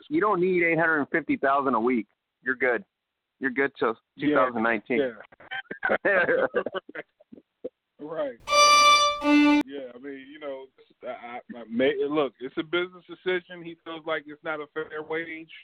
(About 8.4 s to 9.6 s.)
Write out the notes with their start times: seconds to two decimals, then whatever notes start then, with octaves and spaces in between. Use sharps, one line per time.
8.50 D5 D6
9.23 D4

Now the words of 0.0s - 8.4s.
you don't need eight hundred and fifty thousand a week. You're good. You're good till 2019. Yeah. right.